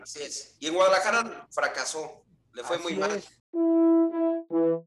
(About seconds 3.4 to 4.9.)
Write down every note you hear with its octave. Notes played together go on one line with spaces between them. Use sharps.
E4
E4
E3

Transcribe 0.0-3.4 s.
Así es. Y en Guadalajara fracasó, le fue muy mal.